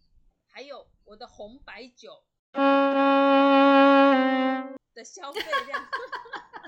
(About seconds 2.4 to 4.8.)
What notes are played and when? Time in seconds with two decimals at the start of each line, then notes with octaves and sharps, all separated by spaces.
2.56 C#4
2.96 C#4
4.13 C4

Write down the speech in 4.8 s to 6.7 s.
的消费量